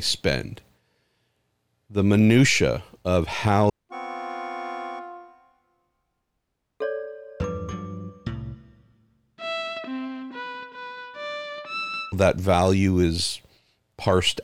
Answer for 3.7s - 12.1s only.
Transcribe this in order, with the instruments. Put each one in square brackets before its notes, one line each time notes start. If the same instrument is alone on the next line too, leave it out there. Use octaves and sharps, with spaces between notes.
[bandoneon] B3 C4 C#6 [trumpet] F4
[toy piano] A4 C#5 D5
[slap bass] E2 G2 F3 [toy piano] B4 D6
[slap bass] G2 F3 F#3 [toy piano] D6
[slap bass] C2 A2
[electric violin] E5
C4
B4
B4
D5
E6